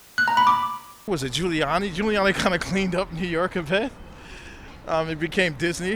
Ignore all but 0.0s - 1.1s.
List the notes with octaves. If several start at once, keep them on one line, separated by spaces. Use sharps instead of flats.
F#6
A#5
B5
D6